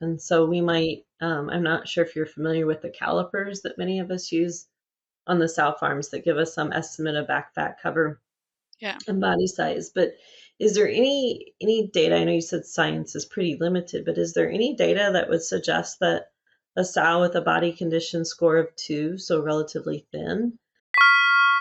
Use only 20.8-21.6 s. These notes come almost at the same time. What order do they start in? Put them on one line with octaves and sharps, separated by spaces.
B6 C#6 F6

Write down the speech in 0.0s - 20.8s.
And so we might, um, I'm not sure if you're familiar with the calipers that many of us use on the sow farms that give us some estimate of back fat cover yeah. and body size. But is there any any data? I know you said science is pretty limited, but is there any data that would suggest that a sow with a body condition score of two, so relatively thin,